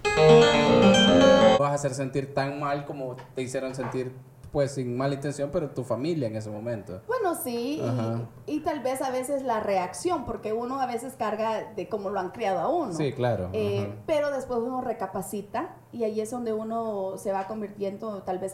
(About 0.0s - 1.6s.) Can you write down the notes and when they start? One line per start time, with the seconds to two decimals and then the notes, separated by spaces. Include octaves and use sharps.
0.05 G#4
0.17 D#3
0.29 A#3
0.42 D4
0.54 D3
0.67 A#1
0.82 G3
0.94 G5
1.08 F2
1.21 C#4
1.41 A2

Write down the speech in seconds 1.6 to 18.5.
vas a hacer sentir tan mal como te hicieron sentir, pues sin mala intención, pero tu familia en ese momento. Bueno, sí, y- tal vez a veces la reacción, porque uno a veces carga de cómo lo han criado a uno. Sí, claro. Eh, pero después uno recapacita y ahí es donde uno se va convirtiendo tal vez